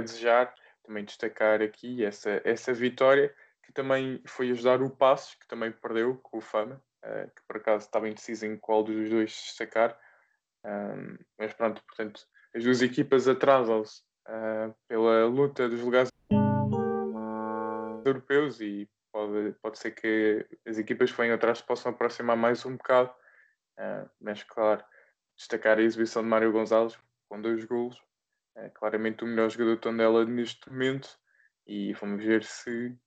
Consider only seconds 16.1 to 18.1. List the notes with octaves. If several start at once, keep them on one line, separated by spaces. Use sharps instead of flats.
G#2 C3 G#3 D4
A3 G4 A#4
A2